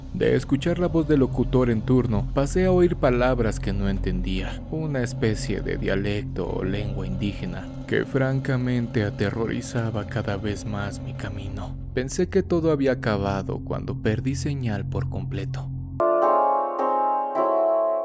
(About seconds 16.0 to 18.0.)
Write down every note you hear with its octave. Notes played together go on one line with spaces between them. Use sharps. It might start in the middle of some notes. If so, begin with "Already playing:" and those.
Already playing: F3 A3 D4 F4
C4 D#4 G#4 C#5
C4 D#4 G#4 C#5
F#3 A3 C4 E4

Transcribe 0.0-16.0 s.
De escuchar la voz del locutor en turno, pasé a oír palabras que no entendía, una especie de dialecto o lengua indígena que francamente aterrorizaba cada vez más mi camino. Pensé que todo había acabado cuando perdí señal por completo,